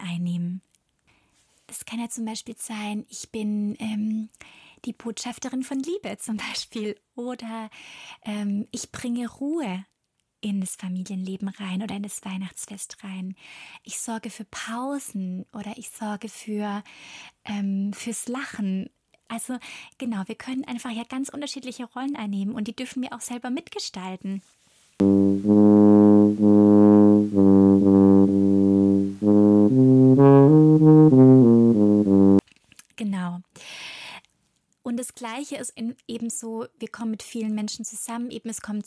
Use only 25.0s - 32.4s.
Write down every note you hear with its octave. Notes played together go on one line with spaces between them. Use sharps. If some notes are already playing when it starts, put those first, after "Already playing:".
Already playing: G2
G#2
G#2
G2
G2
G2
G#2
C3
C#3
D#3
D#3
C3
A#2
G#2
G2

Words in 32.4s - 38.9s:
Genau. Und das Gleiche ist eben so, wir kommen mit vielen Menschen zusammen, eben es kommt